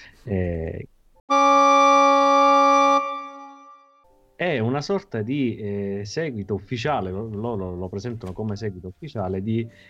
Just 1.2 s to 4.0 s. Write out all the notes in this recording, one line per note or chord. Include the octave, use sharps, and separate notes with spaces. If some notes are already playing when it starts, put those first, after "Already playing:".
C#4 D6